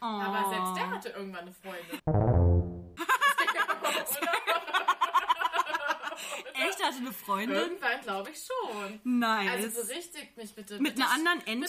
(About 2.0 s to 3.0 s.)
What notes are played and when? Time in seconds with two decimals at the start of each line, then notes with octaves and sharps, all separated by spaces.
2.07 D#3
2.14 G#2
2.21 A2
2.27 B2
2.34 F2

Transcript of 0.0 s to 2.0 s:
aber selbst der hatte irgendwann eine Freundin.